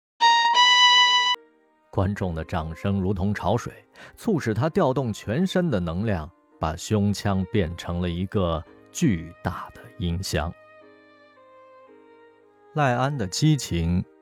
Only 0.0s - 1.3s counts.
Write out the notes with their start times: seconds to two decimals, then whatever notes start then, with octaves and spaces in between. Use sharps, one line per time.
0.21 A#5
0.55 B5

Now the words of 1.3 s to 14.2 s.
观众的掌声如同潮水，促使他调动全身的能量，把胸腔变成了一个巨大的音箱。赖安的激情